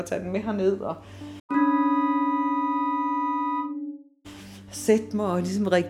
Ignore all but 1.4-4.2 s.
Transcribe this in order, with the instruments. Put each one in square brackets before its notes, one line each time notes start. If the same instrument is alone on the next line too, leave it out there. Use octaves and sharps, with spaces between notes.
[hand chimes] C#4 D4 [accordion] B5 D#6